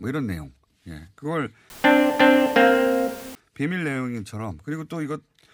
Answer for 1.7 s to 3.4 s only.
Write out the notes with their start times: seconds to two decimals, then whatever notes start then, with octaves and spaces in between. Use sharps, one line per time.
1.84 C4 D4
2.20 C4 D4
2.56 A#3 C4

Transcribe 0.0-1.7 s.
뭐 이런 내용. 예, 그걸